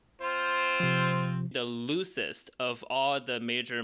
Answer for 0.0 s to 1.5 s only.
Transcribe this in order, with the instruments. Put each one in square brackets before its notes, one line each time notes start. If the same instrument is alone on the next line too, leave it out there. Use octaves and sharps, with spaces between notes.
[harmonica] C4 F4 [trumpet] C5
[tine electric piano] C3 F3